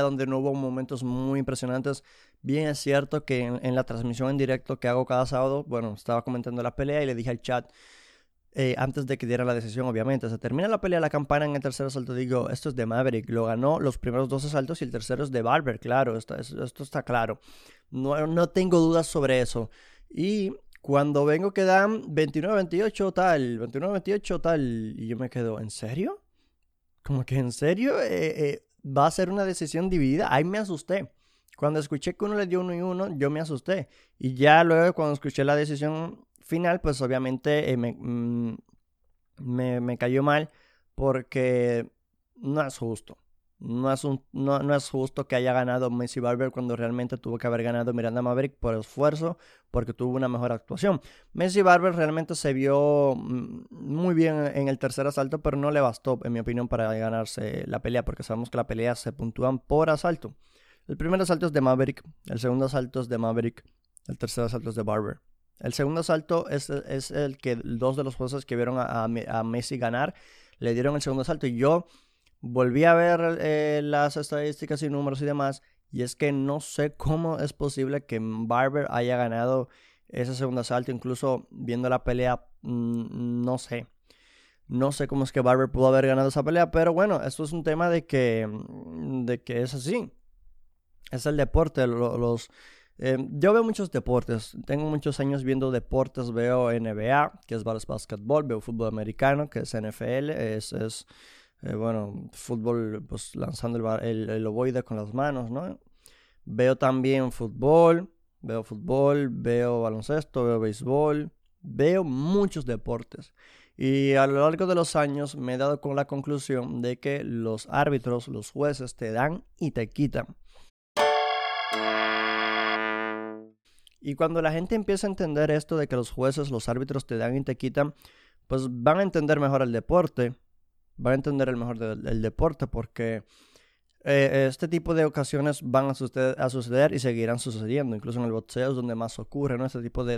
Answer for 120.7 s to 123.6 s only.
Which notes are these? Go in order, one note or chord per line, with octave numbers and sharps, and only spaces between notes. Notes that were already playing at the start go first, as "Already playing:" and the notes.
A4 C5 D5 F5 F#5 C#6 G#6
A2 E5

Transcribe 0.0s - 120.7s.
donde no hubo momentos muy impresionantes. Bien es cierto que en, la transmisión en directo que hago cada sábado, bueno, estaba comentando la pelea y le dije al chat, eh, antes de que diera la decisión, obviamente. Se termina la pelea, la campana en el tercer asalto. Digo, esto es de Maverick. Lo ganó los primeros dos asaltos y el tercero es de Barber, claro. Esto, esto está claro. No, no tengo dudas sobre eso. Y cuando vengo que dan 29-28 tal, 29-28 tal, y yo me quedo, ¿en serio? Como que en serio eh, eh, va a ser una decisión dividida. Ahí me asusté. Cuando escuché que uno le dio uno y uno, yo me asusté. Y ya luego cuando escuché la decisión final, pues obviamente eh, mm, me, me, cayó mal porque no es justo. No es, un, no, no, es justo que haya ganado Messi Barber cuando realmente tuvo que haber ganado Miranda Maverick por esfuerzo, porque tuvo una mejor actuación. Messi Barber realmente se vio mm, muy bien en el tercer asalto, pero no le bastó, en mi opinión, para ganarse la pelea, porque sabemos que la pelea se puntúan por asalto. El primer asalto es de Maverick, el segundo asalto es de Maverick, el tercer asalto es de Barber. El segundo asalto es, el que dos de los jueces que vieron a, Messi ganar le dieron el segundo asalto. Y yo volví a ver eh, las estadísticas y números y demás. Y es que no sé cómo es posible que Barber haya ganado ese segundo asalto. Incluso viendo la pelea, mm, no sé. No sé cómo es que Barber pudo haber ganado esa pelea. Pero bueno, esto es un tema de que, de que es así. Es el deporte. los Em, yo veo muchos deportes, tengo muchos años viendo deportes, veo NBA, que es básquetbol, veo fútbol americano, que es NFL, es eh, bueno, fútbol, pues lanzando el, el, ovoide con las manos, ¿no? Veo también fútbol, veo fútbol, veo baloncesto, veo béisbol, veo muchos deportes. Y a lo largo de los años me he dado con la conclusión de que los árbitros, los jueces te dan y te quitan.